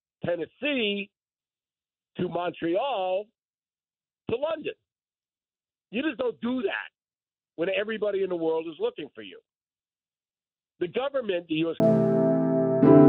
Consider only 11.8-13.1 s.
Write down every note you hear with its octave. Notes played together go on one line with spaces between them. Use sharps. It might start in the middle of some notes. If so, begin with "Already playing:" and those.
Already playing: C3 E3 A3
D3 C4 E4 G4